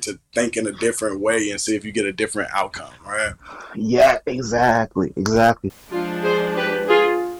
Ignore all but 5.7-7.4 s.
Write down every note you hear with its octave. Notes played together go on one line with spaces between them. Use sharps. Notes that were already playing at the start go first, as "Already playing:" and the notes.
F3 G#3 D4 F4
G#4 C5
G4 B4
F4 G#4